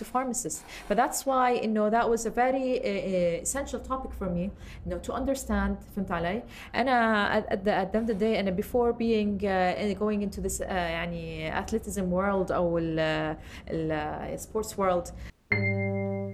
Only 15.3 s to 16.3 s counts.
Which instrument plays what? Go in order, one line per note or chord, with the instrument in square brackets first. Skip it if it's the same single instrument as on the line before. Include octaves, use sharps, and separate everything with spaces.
[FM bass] G#2 [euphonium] G3 [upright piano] C7